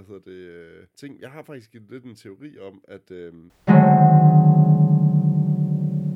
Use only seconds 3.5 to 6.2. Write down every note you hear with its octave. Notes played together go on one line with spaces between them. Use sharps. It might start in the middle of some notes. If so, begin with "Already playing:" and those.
D3 D#3 F#3 G#3 A3 C4